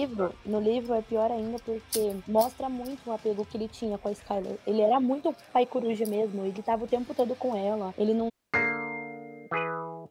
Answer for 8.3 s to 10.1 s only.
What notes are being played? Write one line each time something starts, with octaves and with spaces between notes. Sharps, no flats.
D3 A#3 C7
E3 G#4 B4